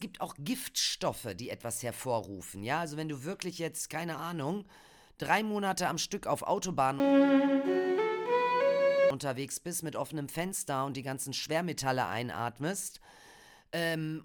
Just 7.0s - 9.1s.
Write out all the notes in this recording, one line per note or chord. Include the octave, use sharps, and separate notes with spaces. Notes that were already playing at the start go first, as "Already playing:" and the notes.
Already playing: C#4
F#4
A4
B4
C#5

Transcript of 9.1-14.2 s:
unterwegs bist mit offenem Fenster und die ganzen Schwermetalle einatmest ähm,